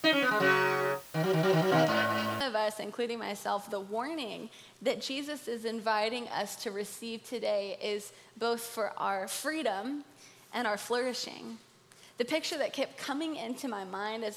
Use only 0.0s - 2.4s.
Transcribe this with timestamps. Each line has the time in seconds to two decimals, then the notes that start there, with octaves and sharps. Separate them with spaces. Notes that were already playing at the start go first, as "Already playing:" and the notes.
0.04 D#4
0.13 C#4
0.22 B3
0.31 G#3
0.40 C#3 F#3
1.14 D#3
1.24 F#3
1.33 D#3
1.43 F#3
1.53 D#3
1.62 F#3
1.71 B2 D#3
1.88 G#2